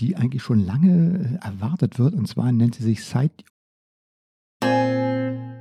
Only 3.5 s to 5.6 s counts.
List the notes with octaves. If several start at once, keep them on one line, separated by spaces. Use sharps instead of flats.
A#2 C4 G#5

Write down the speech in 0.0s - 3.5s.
die eigentlich schon lange äh, erwartet wird. Und zwar nennt sie sich Site